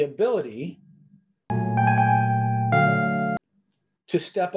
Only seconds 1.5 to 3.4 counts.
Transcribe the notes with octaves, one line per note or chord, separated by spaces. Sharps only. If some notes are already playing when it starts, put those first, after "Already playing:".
Already playing: A#2 F#3 A3 G#5
G5
G#5
G5
D3 F#3 A3 F5